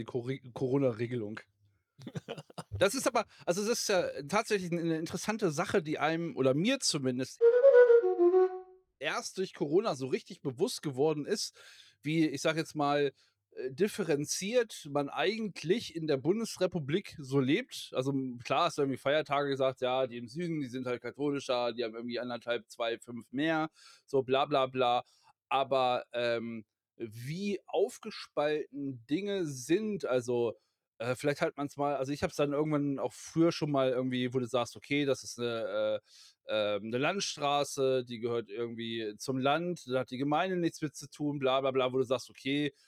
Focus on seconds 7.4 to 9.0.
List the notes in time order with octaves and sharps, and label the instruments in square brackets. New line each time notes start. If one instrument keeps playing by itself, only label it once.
[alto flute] A#4
B4
C#5
B4
A#4
F#4
F4
F#4